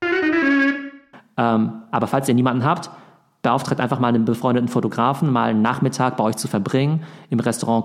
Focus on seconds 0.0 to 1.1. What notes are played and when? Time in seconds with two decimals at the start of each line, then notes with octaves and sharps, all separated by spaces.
0.02 F4
0.12 F#4
0.22 D#4
0.32 E4
0.42 C#4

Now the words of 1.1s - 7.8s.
Ähm, aber falls ihr niemanden habt, beauftragt einfach mal einen befreundeten Fotografen, mal einen Nachmittag bei euch zu verbringen, im Restaurant